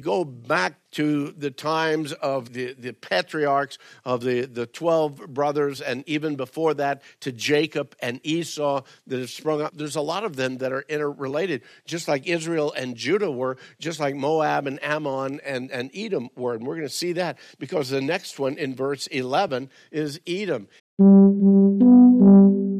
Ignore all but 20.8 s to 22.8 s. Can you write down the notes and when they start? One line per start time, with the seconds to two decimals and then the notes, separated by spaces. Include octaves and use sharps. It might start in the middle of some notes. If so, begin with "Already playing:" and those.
21.00 G3
21.40 G3
21.80 B3
22.20 G3